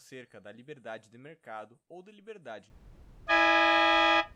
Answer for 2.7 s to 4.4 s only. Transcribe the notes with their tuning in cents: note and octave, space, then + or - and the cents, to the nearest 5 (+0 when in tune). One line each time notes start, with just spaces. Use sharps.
E4 +0 D#5 -35 G#5 +0